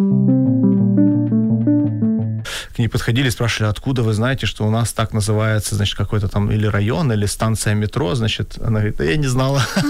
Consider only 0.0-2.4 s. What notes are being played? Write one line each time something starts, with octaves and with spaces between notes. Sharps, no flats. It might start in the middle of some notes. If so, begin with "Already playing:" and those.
Already playing: G3
C3
C4
A#2
G3
A#2
D4
A#2
A3
A#2
D4
A2
A3
A2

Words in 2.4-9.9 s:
к ней подходили и спрашивали, откуда вы знаете, что у нас так называется, значит, какой-то там или район, или станция метро, значит, она говорит, да я не знала.